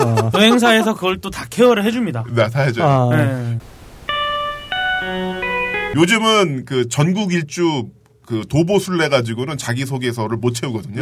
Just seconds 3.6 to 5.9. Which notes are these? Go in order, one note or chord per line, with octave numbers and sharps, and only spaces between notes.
D5
F#5
F#3
B4
G#4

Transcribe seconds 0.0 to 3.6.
어. 여행사에서 그걸 또 다 케어를 해 줍니다. 네, 다 해줘요. 아. 네.